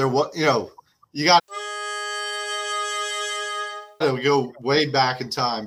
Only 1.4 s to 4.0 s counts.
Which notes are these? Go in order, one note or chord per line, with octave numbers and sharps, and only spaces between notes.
G#4 D#5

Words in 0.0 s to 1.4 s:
there was, you know, you got